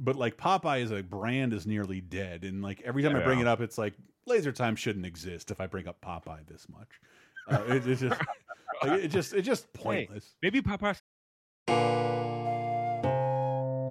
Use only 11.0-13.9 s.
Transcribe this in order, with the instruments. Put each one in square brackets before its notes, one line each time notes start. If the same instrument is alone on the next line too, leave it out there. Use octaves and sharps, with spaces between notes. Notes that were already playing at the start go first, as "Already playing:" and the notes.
[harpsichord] A#2 D3 [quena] B4 [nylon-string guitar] G#5
[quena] F5
[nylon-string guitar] C3 [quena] G#5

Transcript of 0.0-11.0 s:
But like Popeye as a brand is nearly dead, and like every time I bring Yeah. it up, it's like Laser Time shouldn't exist if I bring up Popeye this much. Uh, it, it's just, like, it just, it's just pointless. maybe Popeye's